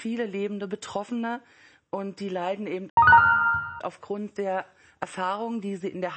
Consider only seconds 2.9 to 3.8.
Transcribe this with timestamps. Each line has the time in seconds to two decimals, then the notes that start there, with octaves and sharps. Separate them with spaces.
2.97 A#5
3.02 D#6
3.07 F#6
3.12 A#5
3.17 F6